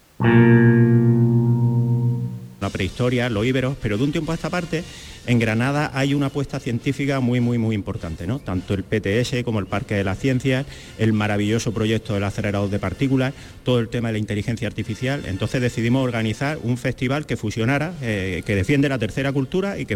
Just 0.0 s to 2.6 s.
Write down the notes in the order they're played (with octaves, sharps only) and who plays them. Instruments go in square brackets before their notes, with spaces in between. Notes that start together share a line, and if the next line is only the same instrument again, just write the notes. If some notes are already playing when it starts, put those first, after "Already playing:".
[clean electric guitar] B1 A#2